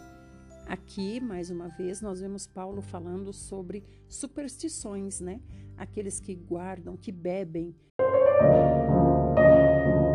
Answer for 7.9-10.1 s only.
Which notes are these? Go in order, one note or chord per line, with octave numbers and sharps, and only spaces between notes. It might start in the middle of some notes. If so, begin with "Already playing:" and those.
C5
C#5
D5
D2 C#3 F3 A#3 D#5
D2 C#3 F3 A#3
D2 C#3 F3 D#5
D2 C#3 F3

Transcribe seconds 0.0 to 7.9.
Aqui, mais uma vez, nós vemos Paulo falando sobre superstições, né? Aqueles que guardam, que bebem